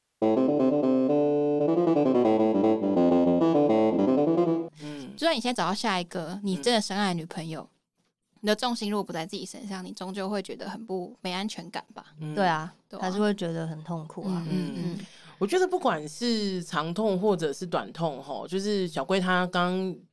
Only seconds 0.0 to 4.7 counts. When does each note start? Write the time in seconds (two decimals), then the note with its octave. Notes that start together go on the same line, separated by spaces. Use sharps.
0.22 A2
0.36 C3
0.48 D3
0.59 C3
0.71 D3
0.82 C3
1.09 D3
1.60 D3
1.67 E3
1.76 F3
1.86 E3
1.95 D3
2.05 C3
2.14 B2
2.24 A2
2.39 A2
2.54 G2
2.63 A2
2.82 G2
2.96 F2
3.10 F2
3.26 F2
3.40 E3
3.54 D3
3.69 A2
3.91 F2
3.98 G2
4.07 C3
4.17 D3
4.26 E3
4.37 F3
4.46 E3